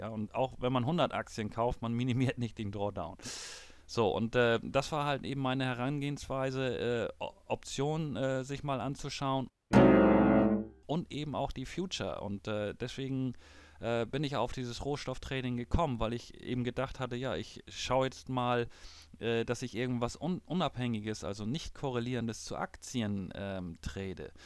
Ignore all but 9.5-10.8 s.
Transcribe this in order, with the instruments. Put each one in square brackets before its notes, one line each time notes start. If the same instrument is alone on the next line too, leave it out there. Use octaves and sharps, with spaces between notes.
[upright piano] C2 F#3 D#4 [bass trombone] A2 [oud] C3 B3 [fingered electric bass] G#3 A3